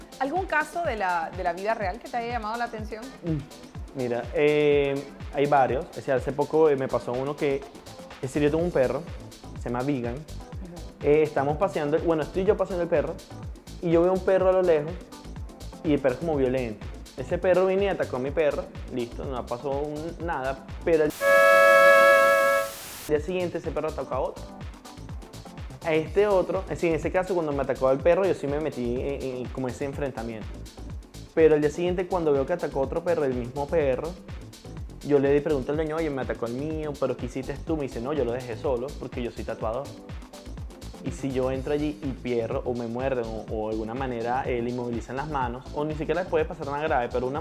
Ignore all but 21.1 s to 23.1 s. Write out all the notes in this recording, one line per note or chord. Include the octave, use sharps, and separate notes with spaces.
C#5 E5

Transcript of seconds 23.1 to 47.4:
día siguiente ese perro atacó a otro. A este otro, es decir, en ese caso cuando me atacó al perro yo sí me metí en, en como ese enfrentamiento. Pero al día siguiente cuando veo que atacó a otro perro, el mismo perro, yo le pregunto al dueño, oye, me atacó el mío, pero ¿qué hiciste tú? Me dice, no, yo lo dejé solo porque yo soy tatuador. Y si yo entro allí y pierdo o me muerden o, o de alguna manera eh, le inmovilizan las manos, o ni siquiera le puede pasar nada grave, pero una